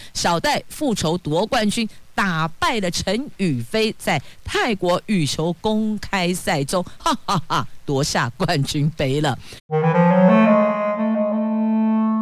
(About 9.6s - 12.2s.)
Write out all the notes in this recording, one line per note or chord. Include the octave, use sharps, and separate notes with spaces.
D#3
E3
F3
F#3
A3
G#3
A3
G#3
A3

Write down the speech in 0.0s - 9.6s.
小戴复仇夺冠军。打败了陈雨菲，在泰国羽球公开赛中，哈哈哈，夺下冠军杯了。